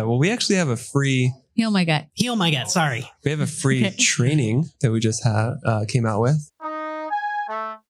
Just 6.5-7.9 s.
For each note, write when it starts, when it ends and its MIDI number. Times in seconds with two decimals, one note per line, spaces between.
6.63 7.05 63
7.11 7.44 80
7.48 7.72 57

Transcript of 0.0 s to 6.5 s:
Well, we actually have a free Heal my gut. Heal my gut. Sorry. We have a free okay. training that we just had, uh, came out with.